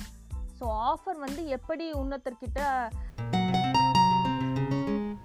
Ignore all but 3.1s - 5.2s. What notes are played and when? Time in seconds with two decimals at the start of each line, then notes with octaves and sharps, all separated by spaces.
3.18 A#2
3.33 F#3 F#5
3.48 C3
3.54 F#5
3.64 C4
3.74 C3 A#5
3.95 F#3 A#5
4.11 C3
4.25 C4
4.41 C3
4.56 C#3
4.71 C#4
4.87 G#3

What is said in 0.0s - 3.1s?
ஸோ ஆஃபர் வந்து எப்படி உன்னத்தர்கிட்ட